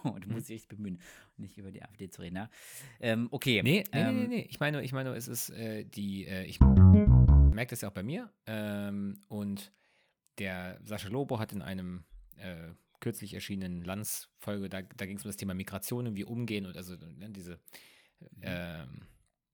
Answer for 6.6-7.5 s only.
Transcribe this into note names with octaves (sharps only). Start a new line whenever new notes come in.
C2
F#2
G#3
B1
C#2